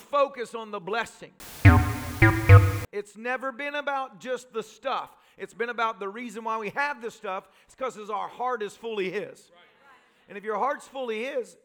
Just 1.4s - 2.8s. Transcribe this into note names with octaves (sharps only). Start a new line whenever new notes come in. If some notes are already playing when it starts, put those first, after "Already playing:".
G2
E2
A2
G2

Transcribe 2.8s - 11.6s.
It's never been about just the stuff. It's been about the reason why we have this stuff. It's because our heart is fully His. Right. And if your heart's fully His,